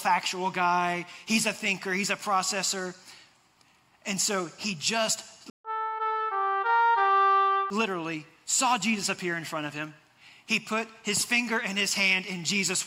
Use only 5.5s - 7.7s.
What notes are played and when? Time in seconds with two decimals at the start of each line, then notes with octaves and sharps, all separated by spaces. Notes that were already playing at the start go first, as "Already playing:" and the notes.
5.67 A4
6.00 A4
6.31 G4
6.64 A#4
6.97 G4